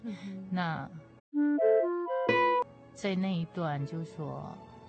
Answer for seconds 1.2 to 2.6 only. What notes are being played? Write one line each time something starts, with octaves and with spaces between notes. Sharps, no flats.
D4
A4 C5 E5
F4
C5 F5 B5
F4 B4